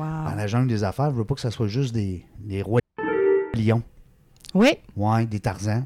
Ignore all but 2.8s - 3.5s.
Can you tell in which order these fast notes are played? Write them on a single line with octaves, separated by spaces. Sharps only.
A4 D#4 A#4 G4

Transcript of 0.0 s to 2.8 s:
Dans la jungle des affaires, je veux pas que ça soit juste des, des rois